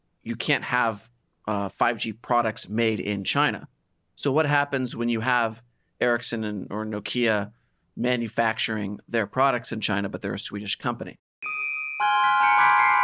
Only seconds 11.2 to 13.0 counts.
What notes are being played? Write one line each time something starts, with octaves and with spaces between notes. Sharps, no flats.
D#6 D7 D#7
G#5 C6 F6 F#6 G#6 G7
F6 F#6 B6
G#5 A#5 C6 G6 C#7 D7
B5 D6 F#6 G#6 B6
A5 C7 C#7